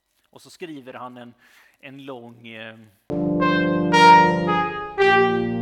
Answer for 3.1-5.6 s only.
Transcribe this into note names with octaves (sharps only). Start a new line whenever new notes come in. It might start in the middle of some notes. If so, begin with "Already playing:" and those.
Already playing: G2 D3 F3
C5
A#4
G#4
A#2 F3 G4